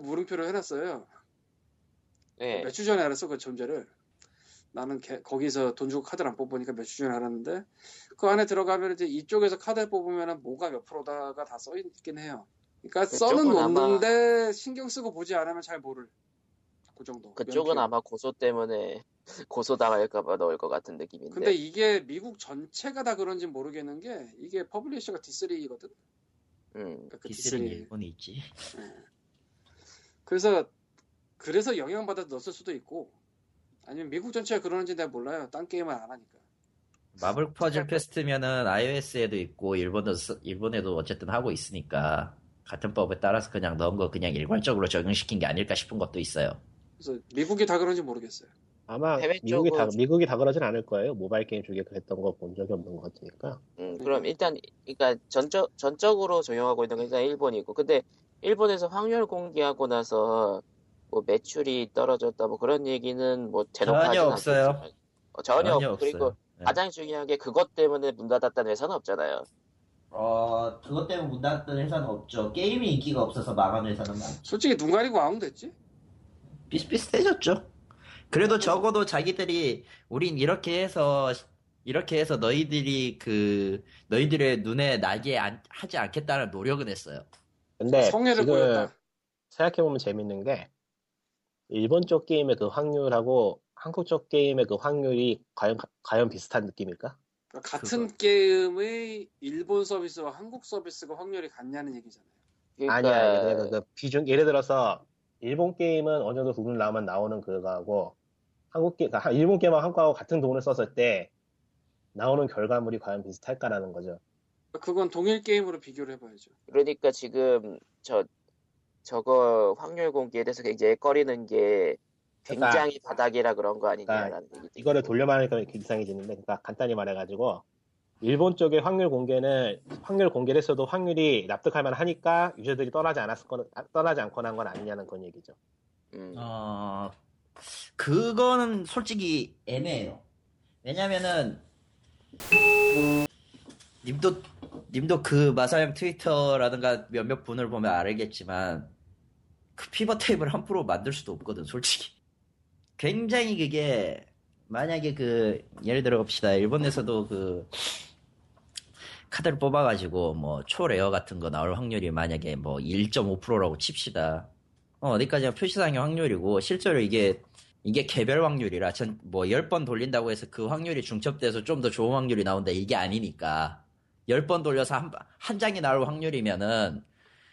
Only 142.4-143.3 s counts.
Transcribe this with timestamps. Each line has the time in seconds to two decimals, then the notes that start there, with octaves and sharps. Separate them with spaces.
142.52 G#4 E7
142.94 D3